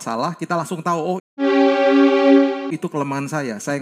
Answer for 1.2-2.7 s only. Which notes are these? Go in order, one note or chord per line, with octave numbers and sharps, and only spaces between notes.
C#4 G4